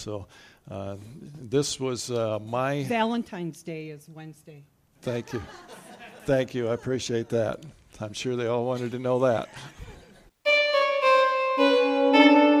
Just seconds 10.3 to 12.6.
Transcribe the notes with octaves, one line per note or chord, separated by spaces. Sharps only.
D5
C#5
C5
C#4 B4
D4 A4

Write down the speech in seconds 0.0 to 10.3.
So uh, this was uh, my. Valentine's Day is Wednesday. Thank you. Thank you. I appreciate that. I'm sure they all wanted to know that.